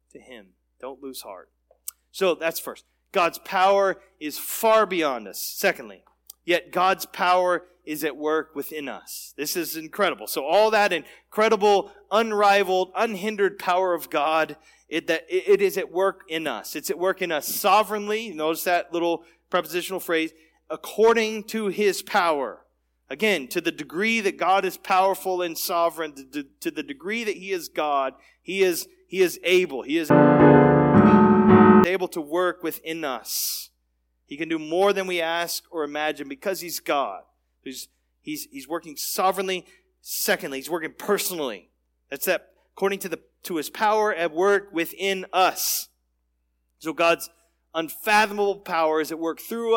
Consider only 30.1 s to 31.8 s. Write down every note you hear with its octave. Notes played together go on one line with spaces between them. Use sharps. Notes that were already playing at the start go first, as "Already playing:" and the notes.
Already playing: D3 F3 B3 D4 G#4
D3 F3 B3 D4 G#4
G#2 F#3 A3
G#2 F#3 A3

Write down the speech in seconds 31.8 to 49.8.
able to work within us. He can do more than we ask or imagine because He's God. He's, he's, he's working sovereignly. Secondly, He's working personally. That's that according to the, to His power at work within us. So God's unfathomable power is at work through